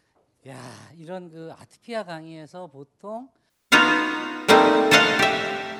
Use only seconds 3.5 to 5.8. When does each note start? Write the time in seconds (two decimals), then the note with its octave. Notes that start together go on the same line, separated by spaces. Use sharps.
3.72 B3 D#4 F4 F#4 F5
4.48 G3 A3 A#3 C4 D#4
4.91 A4 C5 D#5 F5 F#5
5.19 G4 E5